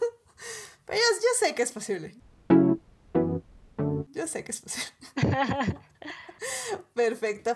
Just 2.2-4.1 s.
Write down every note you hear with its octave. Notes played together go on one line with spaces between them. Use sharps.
C#3 F#3 A3 C#4 E4
F#2 E3 B3
F#2 D3 A3